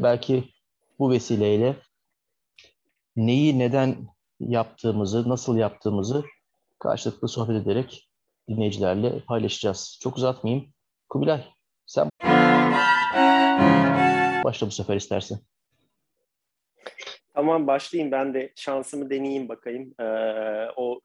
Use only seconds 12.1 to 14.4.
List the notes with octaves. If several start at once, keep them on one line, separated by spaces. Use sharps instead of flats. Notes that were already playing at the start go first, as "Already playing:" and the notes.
D3 F3 B3 F4
A5 B5 F6 G6
C#4 E4 F#5 A#5
G#2 C#3 E3 F3 E4 F4
C#4 F#4 A5